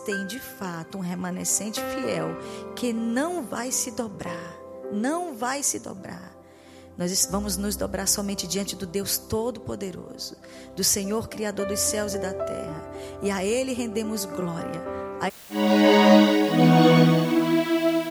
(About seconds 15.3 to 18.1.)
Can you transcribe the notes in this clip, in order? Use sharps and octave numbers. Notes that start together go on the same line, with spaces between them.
G#3 D#4 C#5 F#5 A#5 B5
E3 B3 D#4 F#5 C#6
E4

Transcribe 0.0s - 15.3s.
tem de fato um remanescente fiel que não vai se dobrar, não vai se dobrar. Nós vamos nos dobrar somente diante do Deus Todo-Poderoso, do Senhor Criador dos céus e da terra. E a Ele rendemos glória, a